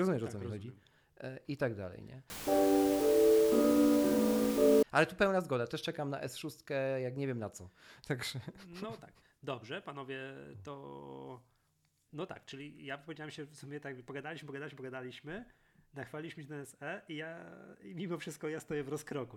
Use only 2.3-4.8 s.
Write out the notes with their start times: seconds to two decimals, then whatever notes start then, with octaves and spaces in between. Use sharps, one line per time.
2.47 D4 G4 B4 D5 G5
2.99 E4 A4 D5
3.52 A#3 D4 F#4 B4 D5
4.04 A3 C#4 F#4 B4
4.56 A3 C#4 F#4 A4 D5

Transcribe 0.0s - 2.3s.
Rozumiesz, tak, o co mi chodzi? E, I tak dalej, nie?